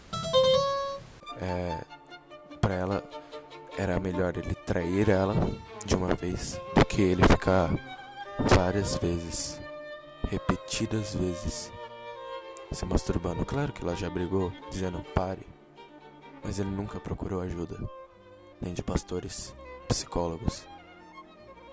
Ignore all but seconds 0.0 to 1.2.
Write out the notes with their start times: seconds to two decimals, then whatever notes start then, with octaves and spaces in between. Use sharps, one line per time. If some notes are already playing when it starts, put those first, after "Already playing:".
0.13 E5
0.23 E5
0.33 C5
0.44 C5
0.54 C#5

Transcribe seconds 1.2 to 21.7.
é, para ela era melhor ele trair ela de uma vez do que ele ficar várias vezes, repetidas vezes, se masturbando. Claro que ela já brigou, dizendo pare, mas ele nunca procurou ajuda, nem de pastores, psicólogos.